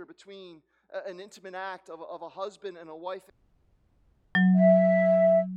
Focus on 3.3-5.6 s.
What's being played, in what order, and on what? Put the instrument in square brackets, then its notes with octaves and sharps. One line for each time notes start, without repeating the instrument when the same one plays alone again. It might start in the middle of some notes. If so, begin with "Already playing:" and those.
[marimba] F#3
[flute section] E5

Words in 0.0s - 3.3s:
between uh, an intimate act of, of a husband and a wife